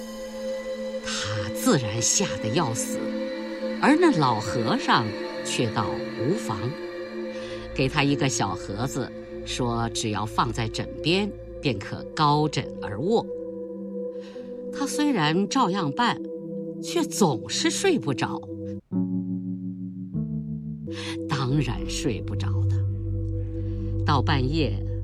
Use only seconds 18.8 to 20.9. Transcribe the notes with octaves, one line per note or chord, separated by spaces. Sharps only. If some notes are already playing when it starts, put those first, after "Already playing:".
A2 F#3 C#4
D#2 D#3 A3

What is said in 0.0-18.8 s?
他自然吓得要死，而那老和尚却道无妨，给他一个小盒子，说只要放在枕边，便可高枕而卧。他虽然照样办，却总是睡不着，